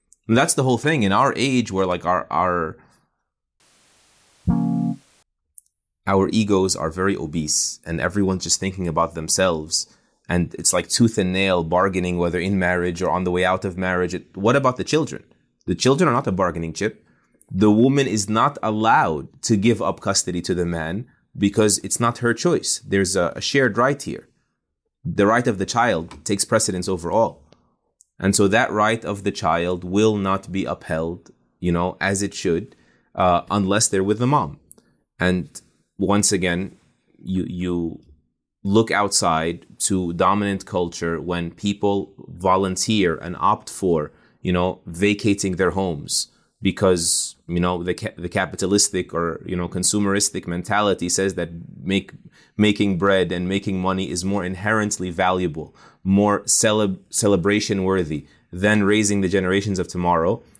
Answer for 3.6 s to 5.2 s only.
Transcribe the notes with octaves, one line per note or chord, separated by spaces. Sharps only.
C#3 F3 A#3 C#4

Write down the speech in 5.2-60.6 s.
our egos are very obese and everyone's just thinking about themselves and it's like tooth and nail bargaining whether in marriage or on the way out of marriage what about the children? The children are not a bargaining chip. The woman is not allowed to give up custody to the man because it's not her choice. There's a, a shared right here the right of the child takes precedence over all. And so that right of the child will not be upheld, you know, as it should, uh, unless they're with the mom. And once again, you, you look outside to dominant culture when people volunteer and opt for, you know, vacating their homes because you know the the capitalistic or you know consumeristic mentality says that make making bread and making money is more inherently valuable, more celeb- celebration worthy than raising the generations of tomorrow.